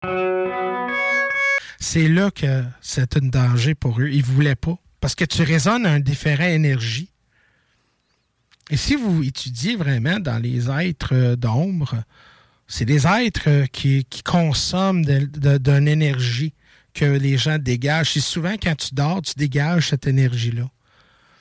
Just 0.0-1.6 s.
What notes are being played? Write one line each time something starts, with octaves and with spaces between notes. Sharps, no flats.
F#3
B3
C#5
C#5